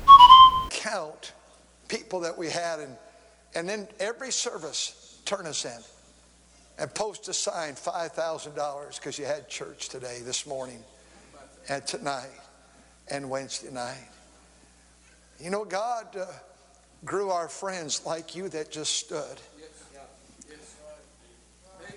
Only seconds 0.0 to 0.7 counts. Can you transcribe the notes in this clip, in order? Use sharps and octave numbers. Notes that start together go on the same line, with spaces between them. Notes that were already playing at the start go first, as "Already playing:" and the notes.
C#6
B5
C6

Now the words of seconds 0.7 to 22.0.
count people that we had, and, and then every service turn us in and post a sign $5,000 because you had church today, this morning, and tonight, and Wednesday night. You know, God. Uh, grew our friends like you that just stood.